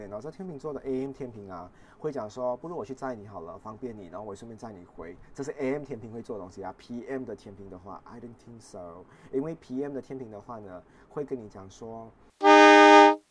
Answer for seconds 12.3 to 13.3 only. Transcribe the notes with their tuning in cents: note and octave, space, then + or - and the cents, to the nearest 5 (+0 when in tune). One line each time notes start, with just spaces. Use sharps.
D#4 -25 G#4 -40